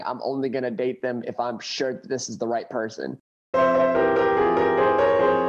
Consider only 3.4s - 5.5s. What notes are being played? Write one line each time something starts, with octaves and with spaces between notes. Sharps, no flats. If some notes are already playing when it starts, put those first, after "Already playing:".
F2 C5 E5
C5 E5
E3 G4 A#4
G4 A#4
F2 F4 G#4
G4 A#4
E3 G#4 C5
A#4 C#5
F2 G#4 C5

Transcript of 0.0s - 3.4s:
I'm only going to date them if I'm sure that this is the right person.